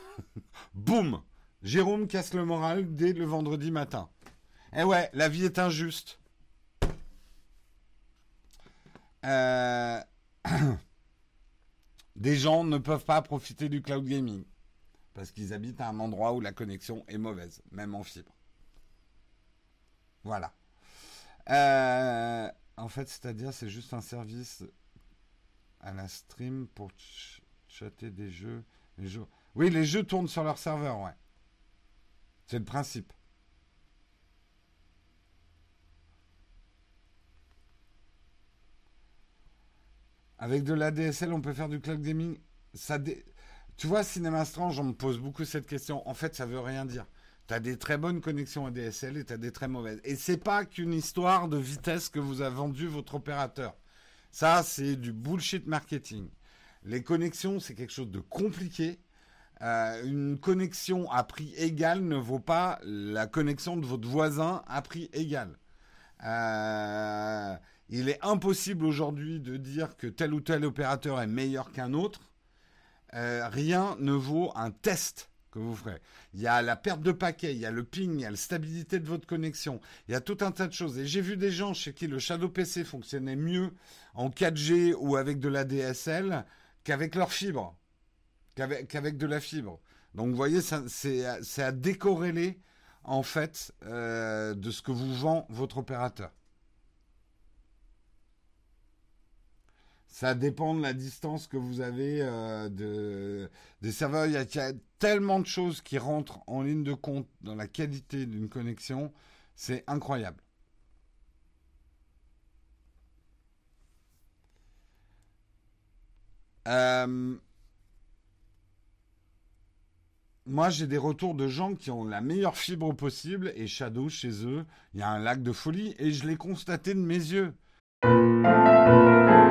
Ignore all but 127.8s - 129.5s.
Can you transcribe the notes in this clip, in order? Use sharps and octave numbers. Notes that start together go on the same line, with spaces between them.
A#2 B4
F3 A3 C4 F5
E5
A#2 B4
A#4
F3 A3 C4 G#4